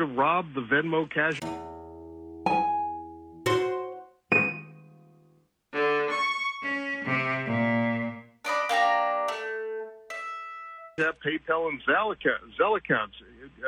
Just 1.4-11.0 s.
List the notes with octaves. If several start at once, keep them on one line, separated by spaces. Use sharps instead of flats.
E2
G#5
F#4 C5
D#7
D3
C#6
C#4
C3
A#2
D4 D5 D#5 B5
A#3 D4 G4 A#5
A3
E5